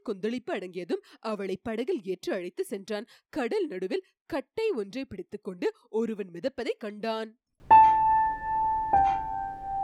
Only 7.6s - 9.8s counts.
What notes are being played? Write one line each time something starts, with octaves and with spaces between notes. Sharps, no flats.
A5
G5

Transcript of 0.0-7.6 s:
கொந்தளிப்பு அடங்கியதும் அவளை படகில் ஏற்று அழைத்து சென்றான். கடல் நடுவில் கட்டை ஒன்றை பிடித்துக்கொண்டு ஒருவன் மிதப்பதை கண்டான்.